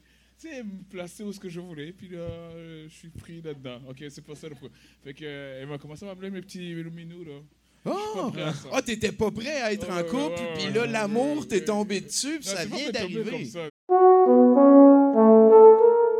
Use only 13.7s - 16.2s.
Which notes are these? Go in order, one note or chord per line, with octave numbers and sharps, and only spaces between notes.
F#4
B3
C#4
A3
A4
A#4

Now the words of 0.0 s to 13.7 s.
Sais, me où ce que je voulais, puis là, euh, je suis pris là-dedans. Ok, c'est pas ça le problème. Fait que, euh, elle m'a commencé à m'appeler mes petits luminous, là. Oh! Ah, t'étais pas prêt à être en Ouais, couple, ouais, puis ouais, là, ouais, l'amour ouais, t'est ouais. tombé dessus, puis Non, ça c'est vient d'arriver. C'est-